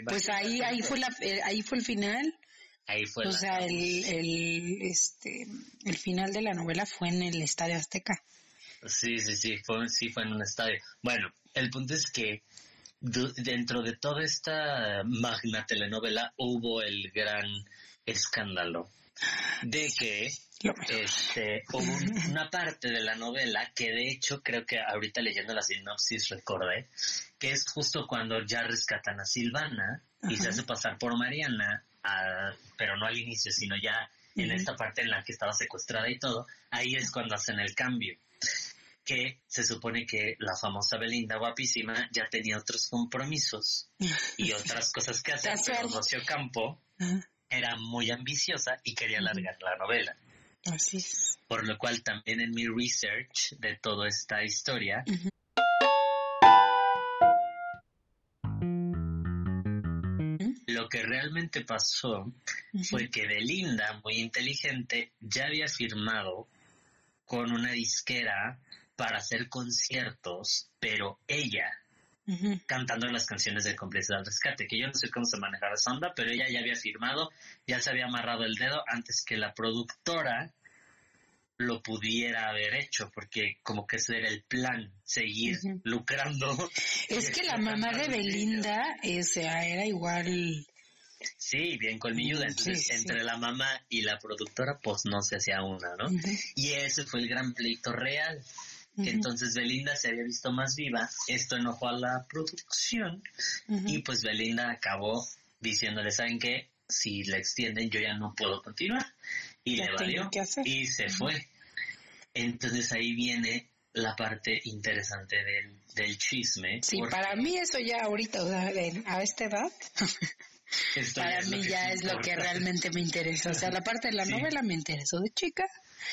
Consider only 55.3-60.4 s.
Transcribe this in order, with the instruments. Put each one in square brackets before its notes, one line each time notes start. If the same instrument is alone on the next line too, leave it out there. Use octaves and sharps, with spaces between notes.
[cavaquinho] F5
C#5 A5
[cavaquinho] B4 A5 [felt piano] G5 B5
[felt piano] F5
[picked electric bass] G#1
F3
E2
F2
F#2
G#2
E2
F#2
D#3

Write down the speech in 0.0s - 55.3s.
Pues ahí, ahí fue la, eh, ahí fue el final. Ahí fue. O sea, el, el, este, el final de la novela fue en el estadio Azteca. Sí, sí, sí, fue, sí fue en un estadio. Bueno, el punto es que dentro de toda esta magna telenovela hubo el gran escándalo de que este, hubo una parte de la novela que de hecho creo que ahorita leyendo la sinopsis recordé que es justo cuando ya rescatan a Silvana y se hace pasar por Mariana, pero no al inicio, sino ya en esta parte en la que estaba secuestrada y todo, ahí es cuando hacen el cambio que se supone que la famosa Belinda guapísima ya tenía otros compromisos y otras cosas que hacer, pero Rocío Campo era muy ambiciosa y quería alargar la novela. Así es. Por lo cual también en mi research de toda esta historia,